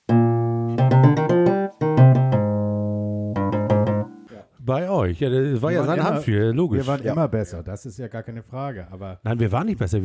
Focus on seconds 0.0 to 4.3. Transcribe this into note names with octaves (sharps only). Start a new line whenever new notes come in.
A#2
C3
C3
D3
D#3
F3
G3
D#3
C3
C3
G#2
G2
G#2
G#2
G#2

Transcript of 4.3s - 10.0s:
Bei euch. Ja, das war Wir ja waren sein immer- Heimspiel, logisch. Wir waren Ja. immer besser, das ist ja gar keine Frage. Aber Nein, wir waren nicht besser.